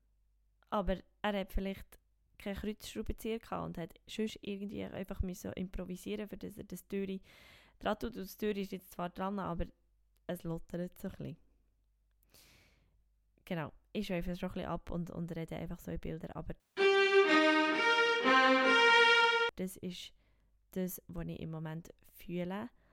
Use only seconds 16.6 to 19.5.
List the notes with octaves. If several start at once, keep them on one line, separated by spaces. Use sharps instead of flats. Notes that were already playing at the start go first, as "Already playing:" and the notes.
G4
D#4
A#4
C4
A#4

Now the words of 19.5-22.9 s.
das ist das, was ich im Moment fühle